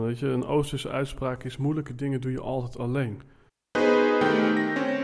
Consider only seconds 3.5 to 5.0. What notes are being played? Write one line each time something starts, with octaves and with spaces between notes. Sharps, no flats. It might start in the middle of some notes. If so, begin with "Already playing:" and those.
B3 D#4 F#4 G#4 B4 C5
D#3 A3 G4 G5 G6
A#6
C4 C#4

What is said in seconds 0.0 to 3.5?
Weet je, een Oosterse uitspraak is: moeilijke dingen doe je altijd alleen.